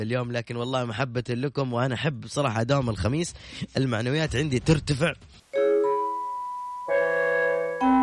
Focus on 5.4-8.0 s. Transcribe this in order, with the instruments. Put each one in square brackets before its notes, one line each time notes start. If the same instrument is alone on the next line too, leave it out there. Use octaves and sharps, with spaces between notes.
[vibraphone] E4 G#4 C#5
B5
[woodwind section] E3 C5 C#5
[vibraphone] C4 G5 B5